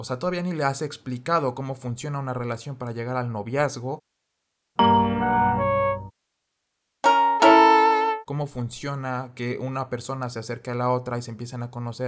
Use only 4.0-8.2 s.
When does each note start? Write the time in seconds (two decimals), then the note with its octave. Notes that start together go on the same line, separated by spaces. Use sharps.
4.79 B1 G2 G3 A#3 A#5
5.21 F#5
5.58 C#5
7.04 C#4 A#4
7.42 C#4 E4 A4 A#4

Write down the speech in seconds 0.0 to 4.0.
O sea, todavía ni le has explicado cómo funciona una relación para llegar al noviazgo,